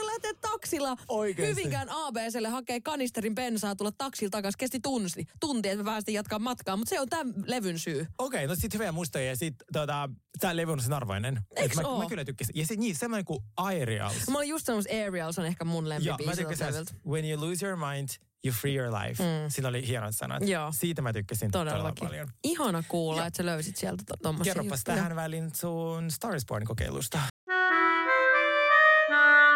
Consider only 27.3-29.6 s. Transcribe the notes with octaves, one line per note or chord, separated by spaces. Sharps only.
F#4
E4
C5
D5
D#5
D4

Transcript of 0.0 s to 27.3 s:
lähteä taksilla Oikeesti? Hyvinkään ABClle hakee kanisterin bensaa, tulla taksilla takaisin. Kesti tunti, tunti että me päästiin jatkaa matkaa, mutta se on tämän levyn syy. Okei, no sitten hyviä muistoja. Ja sitten tota, Tää levy on sen arvoinen. Mä, oo? mä kyllä tykkäsin. Ja se, niin, semmoinen kuin Aerials. Mä olin just sanomassa Aerials on ehkä mun Joo, lempibiisi. mä tykkäsin, when you lose your mind, you free your life. Mm. Siinä oli hienot sanat. Joo. Siitä mä tykkäsin todella Todellakin. paljon. Ihana kuulla, Joo. että sä löysit sieltä to- tommosia Kerropas juttuja. tähän väliin sun Star is Born-kokeilusta.